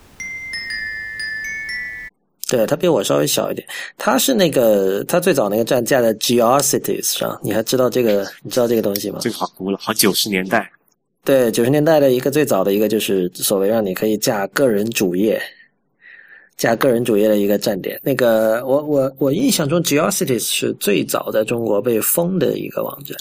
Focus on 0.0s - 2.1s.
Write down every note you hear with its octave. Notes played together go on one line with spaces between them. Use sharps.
C7
A#6
A6
A6
C#7
B6